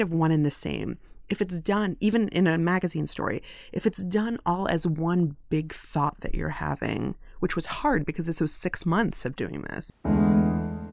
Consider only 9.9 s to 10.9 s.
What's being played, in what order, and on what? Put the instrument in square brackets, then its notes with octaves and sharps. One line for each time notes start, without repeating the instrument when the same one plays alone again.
[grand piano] E2 D3 A3 E4 [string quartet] G#3